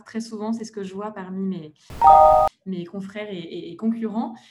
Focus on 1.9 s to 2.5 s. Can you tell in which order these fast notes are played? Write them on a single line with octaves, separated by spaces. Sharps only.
A#5 G5 D#6 D#5 F#5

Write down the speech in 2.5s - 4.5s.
mes confrères et, concurrents,